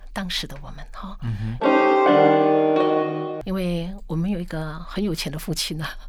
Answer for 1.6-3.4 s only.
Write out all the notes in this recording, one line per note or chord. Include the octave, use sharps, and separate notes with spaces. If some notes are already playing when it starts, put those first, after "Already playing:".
A3 C#4 D#4 G4 C5
D#3 G3 D4 F#5
F#4 D#5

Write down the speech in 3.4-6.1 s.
因为我们有一个很有钱的父亲呢，